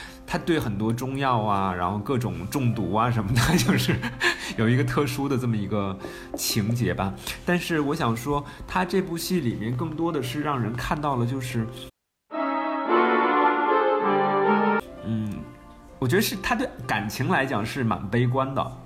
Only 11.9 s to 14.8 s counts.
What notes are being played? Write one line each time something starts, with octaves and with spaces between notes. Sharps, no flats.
C#4 D#4 E5
A#3 D4 F4 F#4 A4 B4
D4 F4
G#4 A4 C5
D3 G3 D5
G#3 A4 A#4